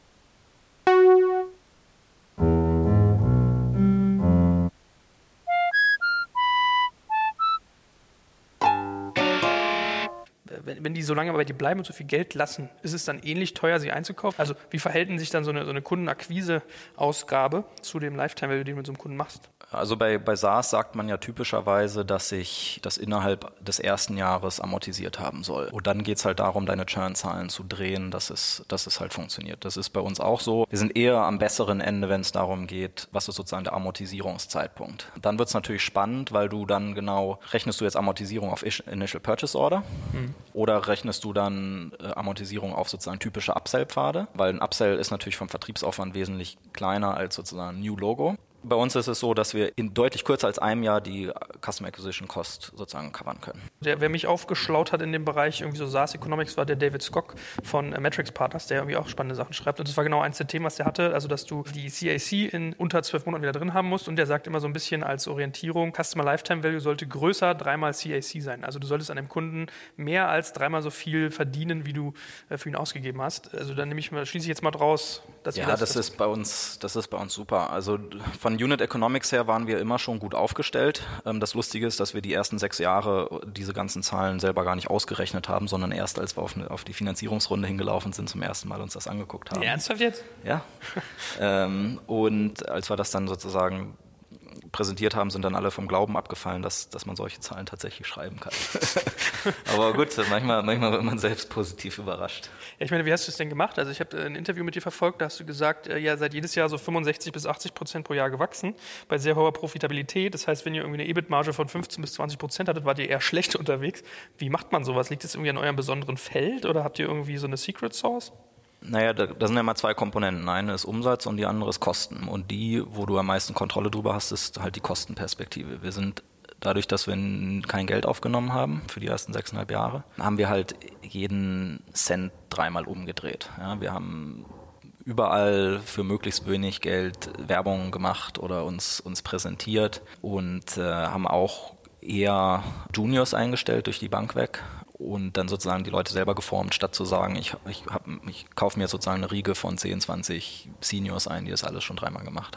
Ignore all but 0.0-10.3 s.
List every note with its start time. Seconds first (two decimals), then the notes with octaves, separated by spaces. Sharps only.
0.87 F#4
2.38 E2
2.83 G#2
3.19 B1
3.74 G3
4.20 F2
5.48 F5
5.73 G#6
6.01 F6
6.35 B5
7.10 A5
7.40 E6
8.61 G2 G#5 A5 B5
9.17 F#3 A3 D4 F5
9.42 G#3 F4 D5